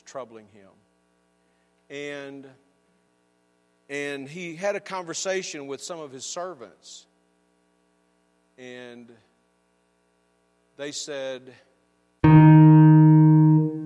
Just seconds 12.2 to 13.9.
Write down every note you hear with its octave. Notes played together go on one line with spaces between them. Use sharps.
D#3